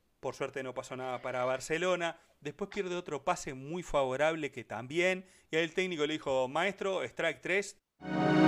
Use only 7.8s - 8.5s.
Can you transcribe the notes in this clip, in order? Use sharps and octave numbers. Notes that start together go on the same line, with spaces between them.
D#2 C#3 F#3 D#4 F#5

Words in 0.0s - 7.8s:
por suerte no pasó nada para Barcelona. Después pierde otro pase muy favorable que también. Y ahí el técnico le dijo, maestro, strike 3,